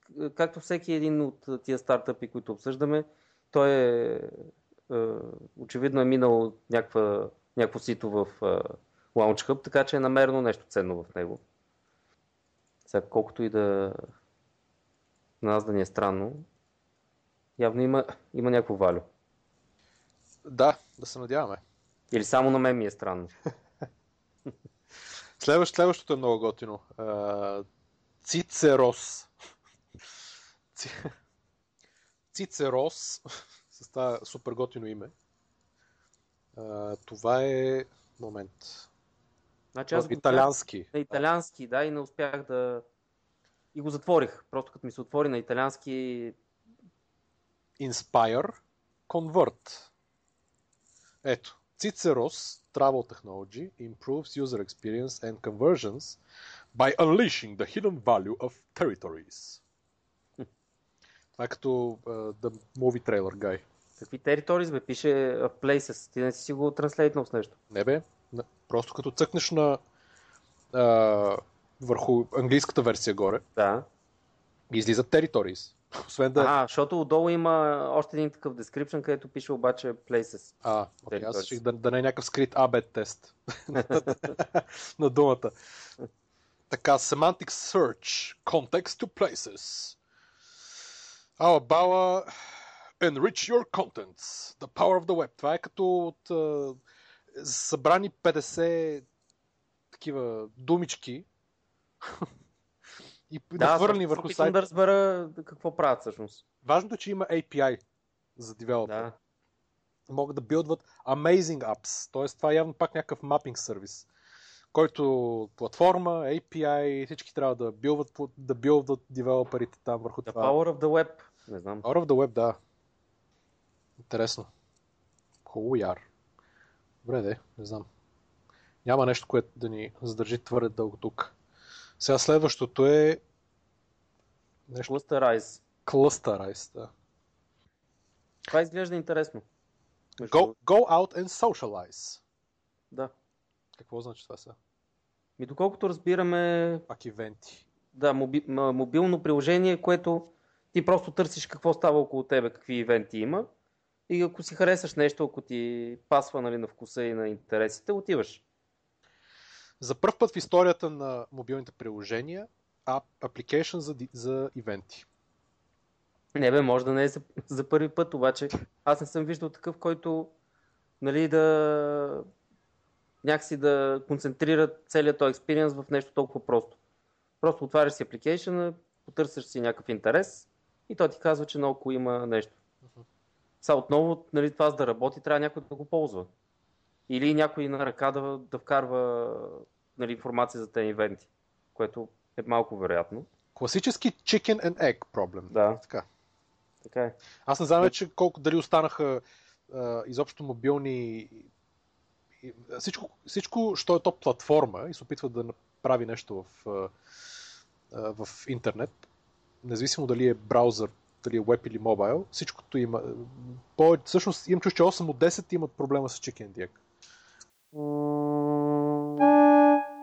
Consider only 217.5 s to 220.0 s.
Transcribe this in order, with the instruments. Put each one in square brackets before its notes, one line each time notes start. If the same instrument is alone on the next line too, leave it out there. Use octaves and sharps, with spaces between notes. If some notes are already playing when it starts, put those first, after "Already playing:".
[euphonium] D3
[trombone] D4 [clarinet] G#5